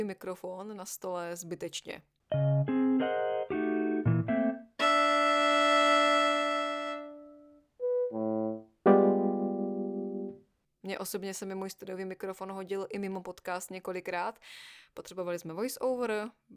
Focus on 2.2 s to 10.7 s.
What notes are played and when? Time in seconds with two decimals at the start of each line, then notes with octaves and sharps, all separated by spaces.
2.32 C#3 D#5
2.68 C4 G#4
3.00 G#4 A#4 C5 D#5 F#5
3.50 A3 D#4 F#4 G4
4.06 A#2 E3
4.28 A3 A#3 C4 E5
4.79 D4 E5
7.81 B4
8.13 A2
8.86 G3 G#3 B3 F4 G4 D5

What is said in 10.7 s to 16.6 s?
Mně osobně se mi můj studiový mikrofon hodil i mimo podcast několikrát. Potřebovali jsme voice-over,